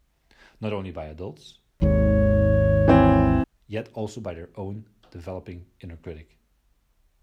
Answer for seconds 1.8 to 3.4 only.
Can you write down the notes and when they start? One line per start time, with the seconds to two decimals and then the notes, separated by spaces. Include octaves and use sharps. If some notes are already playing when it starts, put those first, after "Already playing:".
1.82 G#1 D#2 G#2 C#5
2.88 E3 C4